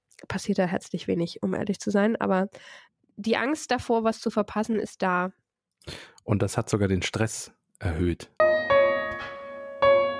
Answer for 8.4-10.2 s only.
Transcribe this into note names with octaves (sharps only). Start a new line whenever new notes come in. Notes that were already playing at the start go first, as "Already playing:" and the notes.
Already playing: D#5
C#5
C#5